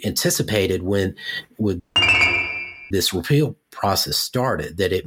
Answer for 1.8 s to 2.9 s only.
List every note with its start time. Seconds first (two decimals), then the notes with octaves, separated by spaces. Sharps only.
1.96 F7
2.02 D7
2.08 E7
2.15 C#7
2.21 D7